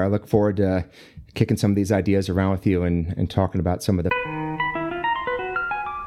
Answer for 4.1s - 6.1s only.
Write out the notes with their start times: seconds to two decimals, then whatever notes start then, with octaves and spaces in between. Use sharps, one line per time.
4.11 B4
4.25 D#3
4.60 B5
4.75 E4
4.91 F4
5.04 A#5
5.16 C6
5.27 B4
5.39 F#4
5.56 F6
5.71 G#5
5.86 D6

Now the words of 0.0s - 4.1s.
I look forward to kicking some of these ideas around with you and, and talking about some of the